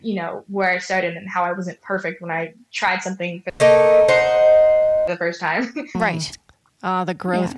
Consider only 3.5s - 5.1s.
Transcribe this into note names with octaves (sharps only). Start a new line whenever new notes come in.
A3 A#3 D#4
D#4 C5 F#5